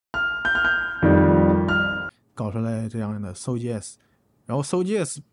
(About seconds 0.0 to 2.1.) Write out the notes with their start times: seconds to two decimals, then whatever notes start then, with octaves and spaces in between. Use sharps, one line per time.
0.14 F6
0.45 G6
0.55 F6
0.65 G6
1.02 F2 D#3 G3
1.68 F6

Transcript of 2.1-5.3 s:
搞出来这样的 Soul Jazz。然后 Soul Jazz